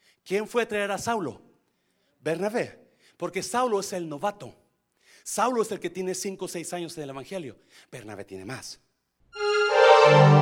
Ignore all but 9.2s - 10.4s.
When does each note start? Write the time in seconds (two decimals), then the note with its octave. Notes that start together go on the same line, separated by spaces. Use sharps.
9.31 G#4 F6
9.65 A4 A#4 C5 D5 G5 A5
10.03 D3 G3